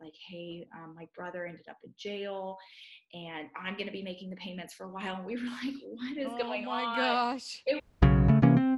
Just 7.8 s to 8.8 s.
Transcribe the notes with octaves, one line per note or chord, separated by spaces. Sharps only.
B1 C#3 F#3
C#3 A3
C3 E3 A#3 C#4
C4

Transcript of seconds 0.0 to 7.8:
like, hey, um, my brother ended up in jail and I'm going to be making the payments for a while. And we were like, what is oh going on? Oh my gosh it